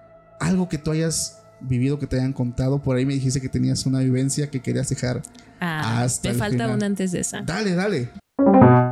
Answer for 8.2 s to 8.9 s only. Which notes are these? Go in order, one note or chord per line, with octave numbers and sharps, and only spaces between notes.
C#4
G3
C4
B2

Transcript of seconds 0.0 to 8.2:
algo que tú hayas vivido, que te hayan contado, por ahí me dijiste que tenías una vivencia que querías dejar. Ah, Hasta me el falta final. una antes de esa. Dale, dale.